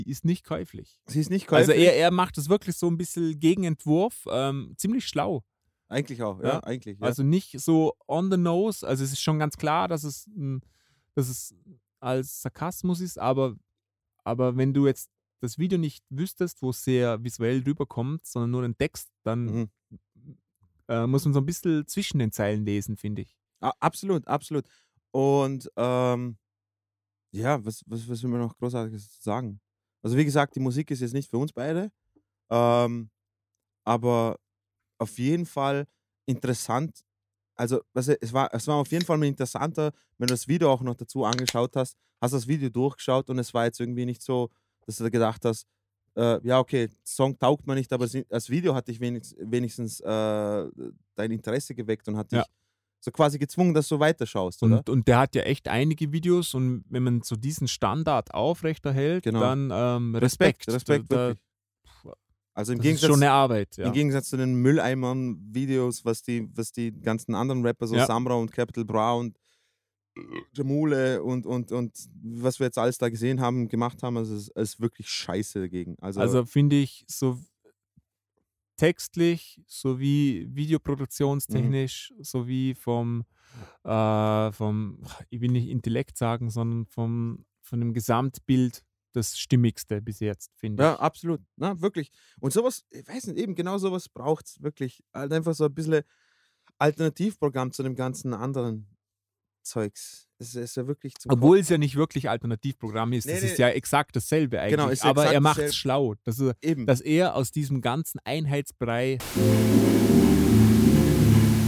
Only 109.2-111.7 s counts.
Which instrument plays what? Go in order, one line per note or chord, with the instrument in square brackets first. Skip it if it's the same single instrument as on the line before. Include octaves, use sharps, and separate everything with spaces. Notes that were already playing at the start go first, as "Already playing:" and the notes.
[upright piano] A2 F#3 A3 C4
B2 G3 A#3 C#4 E4
D#2 D#3 G3 A#3 D4
A1 A2 F#3 B3
D#2 D3 F3 A#3
A1 A2 F3 A3